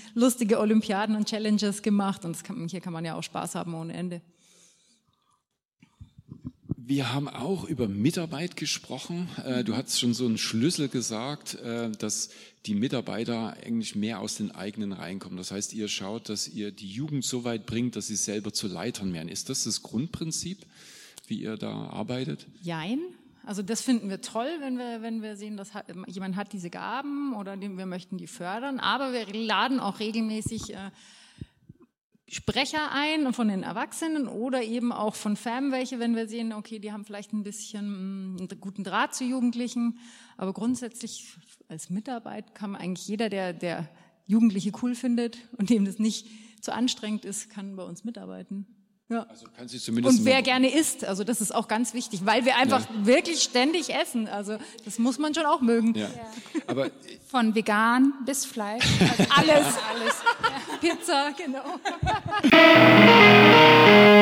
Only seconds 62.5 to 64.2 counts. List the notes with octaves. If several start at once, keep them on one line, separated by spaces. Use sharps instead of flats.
D#4 E4
B2
G#3
A#4
B2 G#4
D#4
A#4
B2
G#3 G#4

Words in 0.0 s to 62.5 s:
lustige Olympiaden und Challenges gemacht und kann, hier kann man ja auch Spaß haben ohne Ende. Wir haben auch über Mitarbeit gesprochen. Äh, du hast schon so einen Schlüssel gesagt, äh, dass die Mitarbeiter eigentlich mehr aus den eigenen Reihen kommen. Das heißt, ihr schaut, dass ihr die Jugend so weit bringt, dass sie selber zu Leitern werden. Ist das das Grundprinzip, wie ihr da arbeitet? Jein. Also das finden wir toll, wenn wir, wenn wir sehen, dass jemand hat diese Gaben oder wir möchten die fördern. Aber wir laden auch regelmäßig äh, Sprecher ein von den Erwachsenen oder eben auch von FAM welche, wenn wir sehen, okay, die haben vielleicht ein bisschen mm, einen guten Draht zu Jugendlichen. Aber grundsätzlich als Mitarbeit kann eigentlich jeder, der, der Jugendliche cool findet und dem das nicht zu anstrengend ist, kann bei uns mitarbeiten. Ja. Also kann sie zumindest und wer gerne isst, also das ist auch ganz wichtig, weil wir einfach ja. wirklich ständig essen. Also das muss man schon auch mögen. Ja. ja. Aber von vegan bis Fleisch, also alles, alles. Pizza, genau.